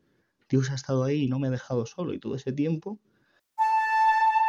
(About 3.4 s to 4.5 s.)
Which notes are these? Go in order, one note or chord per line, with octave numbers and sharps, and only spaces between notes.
A5